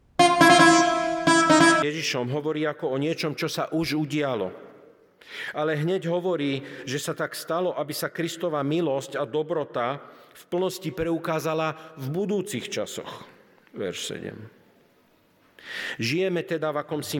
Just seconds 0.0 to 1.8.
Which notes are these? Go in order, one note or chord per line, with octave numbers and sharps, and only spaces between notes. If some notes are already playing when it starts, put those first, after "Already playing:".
F4
E4
F4
E4
E4
D#4
E4